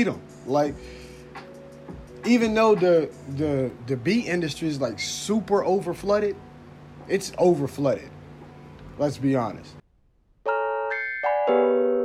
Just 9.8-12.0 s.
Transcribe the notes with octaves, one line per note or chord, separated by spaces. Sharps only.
A4 C#5 G#5 A#5 F6
G6 A6 C7 C#7
D5 F#5 G#5 B5
B3 G4 G#4 A#4 B4 C#5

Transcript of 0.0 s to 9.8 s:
them. Like even though the the the beat industry is like super over flooded, it's over flooded. Let's be honest.